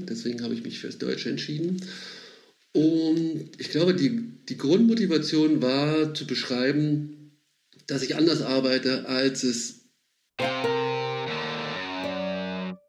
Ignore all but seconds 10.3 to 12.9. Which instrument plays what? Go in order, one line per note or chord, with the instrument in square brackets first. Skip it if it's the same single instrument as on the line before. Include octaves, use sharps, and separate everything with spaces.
[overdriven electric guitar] C3 [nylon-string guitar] C5 F5 G5
[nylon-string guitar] A#4
[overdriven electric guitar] D#2 D3
F#2
[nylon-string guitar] D5